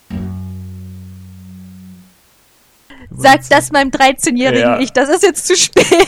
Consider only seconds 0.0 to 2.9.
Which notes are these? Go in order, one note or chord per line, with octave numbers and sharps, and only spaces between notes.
F#2 F#3